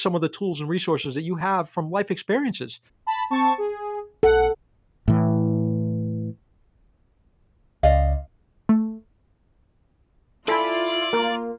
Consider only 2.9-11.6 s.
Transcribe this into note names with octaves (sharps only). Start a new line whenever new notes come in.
A5 B5
C4 A5 C#6
G#4
B1 A4 F#5
A2 E3
C#2 D5 D#5 F5
A3
E4 F4 A4 D5 G#5 B5
A#3 A#4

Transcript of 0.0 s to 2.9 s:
some of the tools and resources that you have from life experiences.